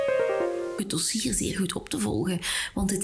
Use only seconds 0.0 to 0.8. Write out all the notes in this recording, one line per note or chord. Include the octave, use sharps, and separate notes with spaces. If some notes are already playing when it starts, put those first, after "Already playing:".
Already playing: C#5 D#5
C5
A#4
G4
F4